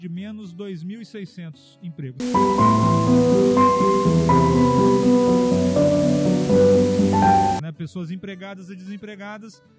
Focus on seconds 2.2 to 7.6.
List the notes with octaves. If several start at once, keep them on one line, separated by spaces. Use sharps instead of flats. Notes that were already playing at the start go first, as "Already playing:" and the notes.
Already playing: B3
G3 B5
A2 C6
E3
B3
G3
B3 C6
G3
E2
C3 B5
B3
G3
B3
F#3
F#2
D3 D5
B3
F#3
G2 B4
B3
G2
A5
F#3 G5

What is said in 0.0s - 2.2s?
de menos 2.600 empregos.